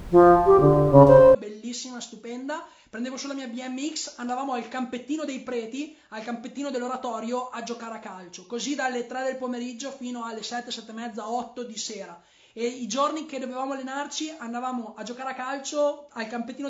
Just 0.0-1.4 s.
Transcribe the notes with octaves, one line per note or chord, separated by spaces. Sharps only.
F3
G4
D3
C#3
C5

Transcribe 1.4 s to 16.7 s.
bellissima, stupenda. Prendevo su la mia BMX, andavamo al campettino dei preti, al campettino dell'oratorio a giocare a calcio, così dalle 3 del pomeriggio fino alle 7, 7 e mezza, 8 di sera e i giorni che dovevamo allenarci andavamo a giocare a calcio al campettino